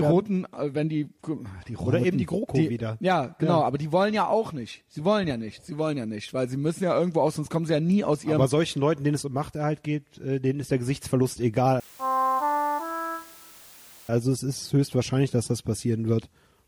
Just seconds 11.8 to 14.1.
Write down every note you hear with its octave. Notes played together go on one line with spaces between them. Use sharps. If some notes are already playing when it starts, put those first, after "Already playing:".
C4
D4
E4